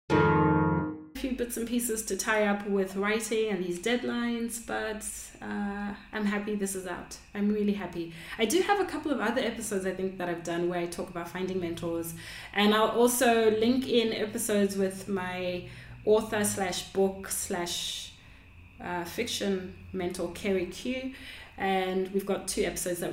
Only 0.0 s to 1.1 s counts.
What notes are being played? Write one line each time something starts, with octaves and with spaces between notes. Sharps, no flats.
F2 G#2 D#3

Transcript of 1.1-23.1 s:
few bits and pieces to tie up with writing and these deadlines, but uh, I'm happy this is out. I'm really happy. I do have a couple of other episodes I think that I've done where I talk about finding mentors, and I'll also link in episodes with my author slash book slash uh, fiction mentor Kerry Q, and we've got two episodes that